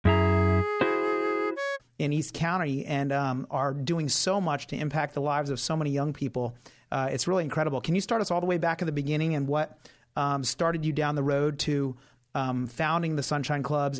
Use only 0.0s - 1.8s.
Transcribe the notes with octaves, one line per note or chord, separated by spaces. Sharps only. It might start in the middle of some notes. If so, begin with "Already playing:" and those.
F#2 E4 G#4 A#5
E4 F#4 C5
C#5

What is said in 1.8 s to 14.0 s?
in East County and um, are doing so much to impact the lives of so many young people. Uh, it's really incredible. Can you start us all the way back at the beginning and what um, started you down the road to um, founding the Sunshine Clubs?